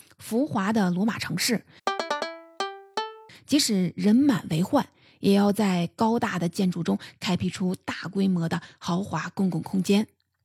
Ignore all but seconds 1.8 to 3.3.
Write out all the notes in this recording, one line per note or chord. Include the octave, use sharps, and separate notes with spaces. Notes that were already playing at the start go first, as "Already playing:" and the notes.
G4
E4
D4
E4
G4
A4